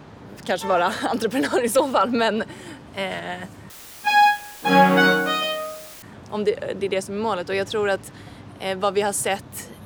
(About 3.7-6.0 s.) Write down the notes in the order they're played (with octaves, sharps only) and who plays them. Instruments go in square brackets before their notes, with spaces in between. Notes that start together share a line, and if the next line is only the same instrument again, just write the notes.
[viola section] G#5
D#3 F#3 C#4 G#5
F#5
D#5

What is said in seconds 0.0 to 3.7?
kanske vara entreprenör i så fall men eh,